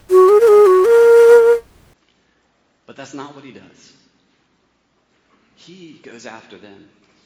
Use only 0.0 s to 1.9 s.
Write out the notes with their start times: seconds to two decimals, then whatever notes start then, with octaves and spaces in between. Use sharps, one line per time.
0.11 F#4
0.29 G#4
0.40 A#4
0.48 G#4
0.66 F#4
0.85 A#4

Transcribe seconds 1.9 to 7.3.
But that's not what he does. He goes after them,